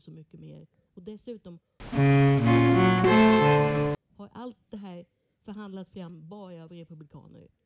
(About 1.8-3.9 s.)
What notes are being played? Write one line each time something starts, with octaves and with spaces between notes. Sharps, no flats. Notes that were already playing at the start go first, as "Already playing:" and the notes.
C#3
A#2 C#4 F4
F#3
A3 A4 C5
D3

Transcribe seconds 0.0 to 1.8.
så mycket mer. Och dessutom